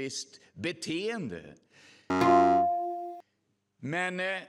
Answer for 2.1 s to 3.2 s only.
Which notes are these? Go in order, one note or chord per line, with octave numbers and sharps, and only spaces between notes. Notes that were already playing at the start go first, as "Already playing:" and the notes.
Already playing: F#2
F4